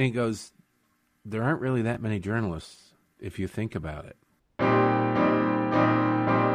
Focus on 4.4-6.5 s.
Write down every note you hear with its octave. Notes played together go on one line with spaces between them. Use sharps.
A#2 G3 C4 D#4 G4
A#2 G3 C4 D#4 G4
A#2 G3 C4 D#4 G4
A#2 G3 C4 D#4 G4